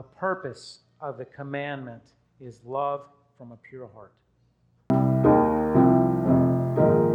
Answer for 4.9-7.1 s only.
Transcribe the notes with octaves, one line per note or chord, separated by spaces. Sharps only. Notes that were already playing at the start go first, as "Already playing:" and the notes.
Already playing: C2 C3 G3
D#2 D#3 A#3 D#4
C2 C3 F3 C4
F1 F2 C3
A#1 G#2 D#3 A#3 D#4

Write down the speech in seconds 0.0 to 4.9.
purpose of the commandment is love from a pure heart.